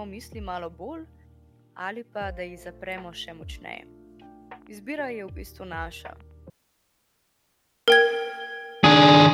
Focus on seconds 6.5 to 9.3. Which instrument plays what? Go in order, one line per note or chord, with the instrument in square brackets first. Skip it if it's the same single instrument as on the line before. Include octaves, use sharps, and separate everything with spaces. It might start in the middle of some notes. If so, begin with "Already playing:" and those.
[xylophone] A#4 G5 G#6
[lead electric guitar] D#3 D4 [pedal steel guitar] G#4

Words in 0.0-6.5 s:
misli malo bolj ali pa da jih zapremo še močneje. Izbira je v bistvu naša.